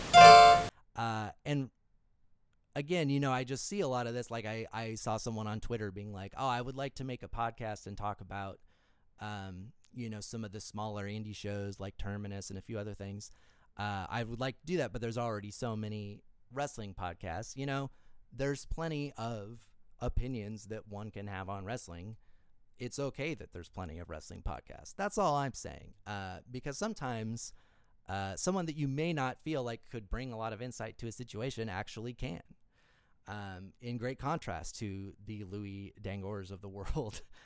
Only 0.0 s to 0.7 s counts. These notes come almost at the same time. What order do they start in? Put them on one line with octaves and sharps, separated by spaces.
F5 C5 D5 A4